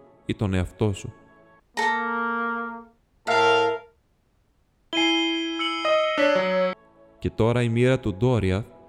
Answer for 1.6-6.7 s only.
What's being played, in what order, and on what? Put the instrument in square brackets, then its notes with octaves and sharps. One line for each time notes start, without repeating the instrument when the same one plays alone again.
[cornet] A#3 [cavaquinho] A4 A#5
[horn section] A2 F5 [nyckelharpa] A#4 [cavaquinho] E5 [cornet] A5
[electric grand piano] E4 G#5 [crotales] C7 D#7 G7
[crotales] E6 C#7 F#7
[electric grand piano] D#5 D#6
[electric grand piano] D4 [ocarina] C#5 [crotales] E6 B6
[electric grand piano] F#3